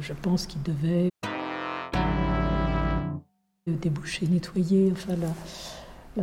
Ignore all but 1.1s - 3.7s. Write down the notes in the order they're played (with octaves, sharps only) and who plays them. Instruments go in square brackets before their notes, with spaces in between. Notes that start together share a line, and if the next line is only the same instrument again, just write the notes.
[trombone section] F2 C3 [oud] D#4 B4
[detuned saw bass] A1 [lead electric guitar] F2 D3 [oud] F#3 [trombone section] G3 E4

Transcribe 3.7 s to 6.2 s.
déboucher, nettoyer, la,